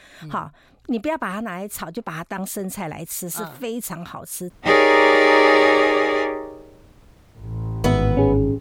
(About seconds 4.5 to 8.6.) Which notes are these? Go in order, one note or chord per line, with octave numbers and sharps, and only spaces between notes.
D#4 G4 G#4 A#4 C#5 D5
A1
G#1 B3 B4 E5
C#4 G#4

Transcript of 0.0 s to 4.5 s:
好。你不要把它拿来炒，就把它当生菜来吃，是非常好吃。